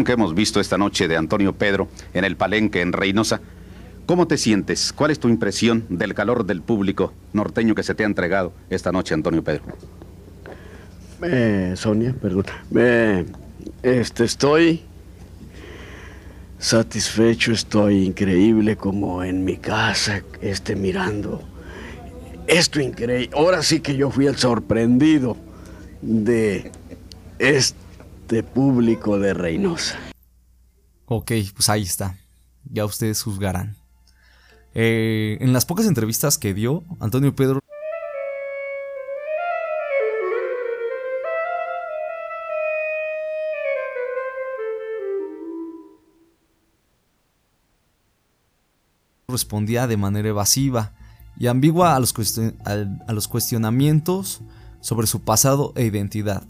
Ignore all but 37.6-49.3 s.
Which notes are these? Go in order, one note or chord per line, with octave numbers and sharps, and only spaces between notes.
D5
D#5
E5
D5
C#5
C5
C#5
D5
D#5
F5
E5
D#5
D5
C#5
A4
A4
F#4
A#4
B4
C5
B4
A#4
A#4
C5
C5
E5
F5
E5
F5
D#5
E5
E5
D#5
D5
C#5
C5
B4
C5
C5
C5
A4
A4
G4
D#4
E4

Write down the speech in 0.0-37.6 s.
que hemos visto esta noche de Antonio Pedro en el Palenque en Reynosa, ¿cómo te sientes? ¿Cuál es tu impresión del calor del público norteño que se te ha entregado esta noche, Antonio Pedro? Eh, Sonia, perdón. Eh, este, estoy satisfecho, estoy increíble como en mi casa, esté mirando. Esto increíble. Ahora sí que yo fui el sorprendido de este público de Reynosa. Ok, pues ahí está. Ya ustedes juzgarán. Eh, en las pocas entrevistas que dio, Antonio Pedro